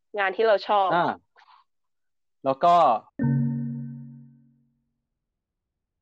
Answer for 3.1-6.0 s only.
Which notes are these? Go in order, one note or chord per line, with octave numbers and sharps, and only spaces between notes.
C#3 A#3 C#4